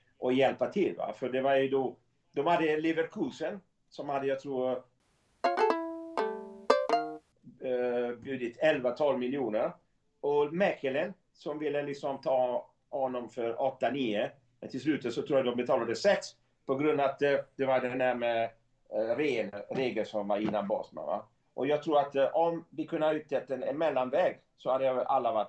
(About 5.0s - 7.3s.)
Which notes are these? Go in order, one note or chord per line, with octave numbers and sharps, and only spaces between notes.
F4 C#5 F5
F#4 G#4 A4
E4
G3 A3
C5 D5
D#3 F5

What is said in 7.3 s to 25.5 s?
eh, bjudit 11-12 miljoner. Och Mäkelen som ville liksom ta honom för 8-9. Men till slut så tror jag de betalade 6 på grund av att det var den där med ren regel som var innan Basman. Va? Och jag tror att om vi kunde ha utgett en mellanväg så hade alla varit